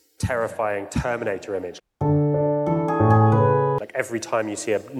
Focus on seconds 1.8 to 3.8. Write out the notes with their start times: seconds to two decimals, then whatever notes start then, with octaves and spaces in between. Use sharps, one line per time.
2.01 D3 A4
2.34 D4
2.66 E3 A4
2.88 G#4
3.00 A2
3.10 G#4
3.32 C#3 B4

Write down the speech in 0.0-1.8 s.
terrifying Terminator image.